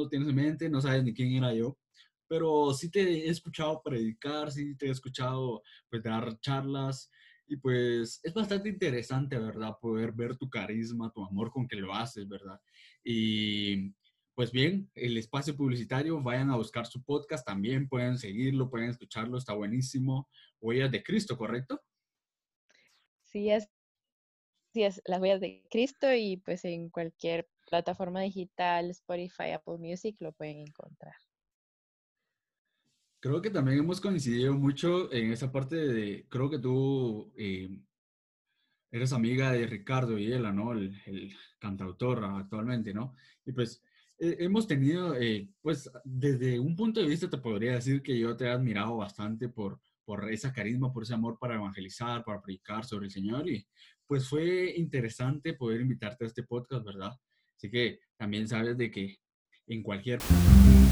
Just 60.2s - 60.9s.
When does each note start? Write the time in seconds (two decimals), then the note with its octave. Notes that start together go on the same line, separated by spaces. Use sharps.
60.30 F2
60.48 C2
60.67 C3